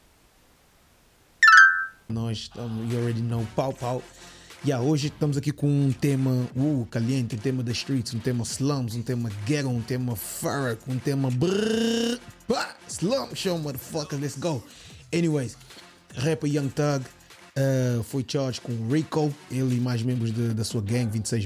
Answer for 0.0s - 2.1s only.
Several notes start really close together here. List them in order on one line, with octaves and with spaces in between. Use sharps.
A6 E6 F#6 G6